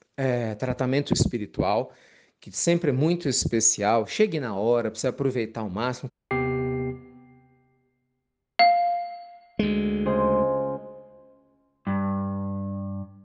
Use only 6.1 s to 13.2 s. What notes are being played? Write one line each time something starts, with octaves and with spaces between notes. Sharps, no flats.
D#2 C3 B3 G4 C7
F5
D2 G#3
C#2 G#4 C5
G2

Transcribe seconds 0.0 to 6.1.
é, tratamento espiritual, que sempre é muito especial. Chegue na hora, precisa aproveitar ao máximo.